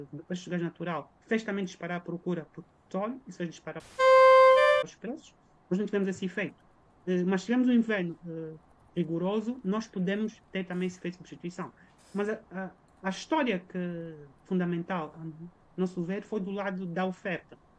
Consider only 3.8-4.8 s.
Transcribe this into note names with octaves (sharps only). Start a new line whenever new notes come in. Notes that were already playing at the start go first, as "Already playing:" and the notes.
C5
D5